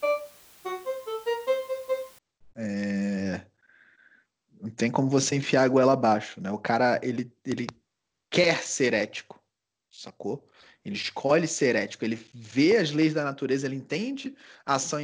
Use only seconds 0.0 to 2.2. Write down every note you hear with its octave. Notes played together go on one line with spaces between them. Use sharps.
D5
F#4
C5
A4
A#4
C5
C5
C5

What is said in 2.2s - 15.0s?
É, Não tem como você enfiar a goela abaixo, né? O cara, ele, ele quer ser ético, sacou? Ele escolhe ser ético, ele vê as leis da natureza, ele entende a ação e